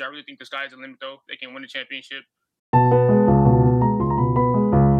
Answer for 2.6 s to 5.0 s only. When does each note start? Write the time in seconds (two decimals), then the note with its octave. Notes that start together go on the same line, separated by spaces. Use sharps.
2.73 B2 A5
2.91 B3
3.09 G#3
3.28 C#2
3.45 B2
3.64 B3
3.81 G#3 A#5
3.99 C#2 C6
4.10 A#5
4.18 B2 B5
4.36 B3 B5
4.54 G#3
4.72 C#2